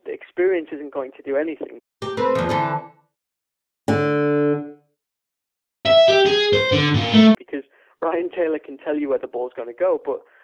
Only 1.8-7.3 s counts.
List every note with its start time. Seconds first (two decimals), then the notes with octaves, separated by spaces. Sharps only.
2.02 G4
2.17 C4 A4 B4
2.35 E2 F3
2.49 D3 E3 A4
3.88 D3
5.86 E5
6.08 G4
6.26 G#4
6.53 C5
6.72 D3
6.95 A#2
7.13 A3